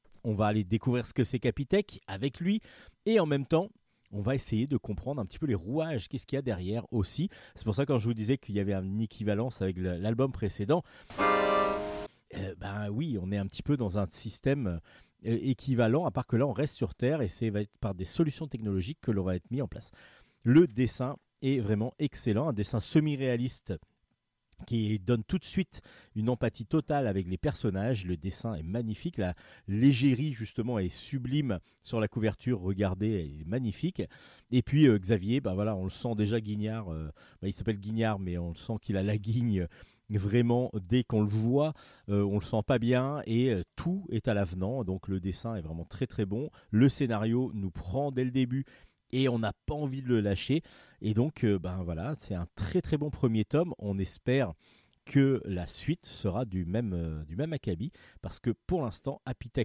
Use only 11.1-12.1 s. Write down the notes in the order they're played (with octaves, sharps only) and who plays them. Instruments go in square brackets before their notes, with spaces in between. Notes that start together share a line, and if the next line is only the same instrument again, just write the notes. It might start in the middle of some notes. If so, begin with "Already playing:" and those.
[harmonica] G3 C4 D5 [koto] G#3 D#4 F4